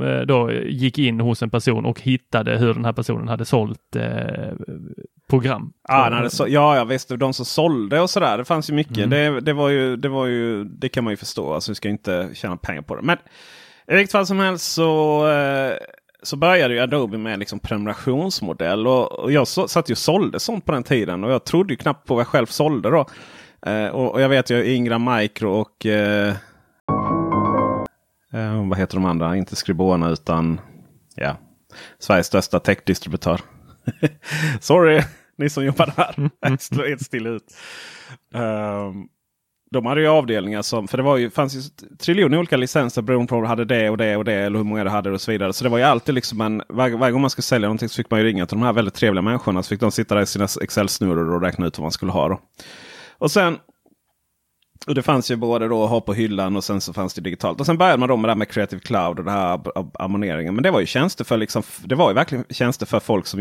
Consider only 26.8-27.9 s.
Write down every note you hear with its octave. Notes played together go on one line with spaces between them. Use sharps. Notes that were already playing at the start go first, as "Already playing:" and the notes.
G#1 C#6
C6
E3 C#6
G#2 C6
C#6
C4 C6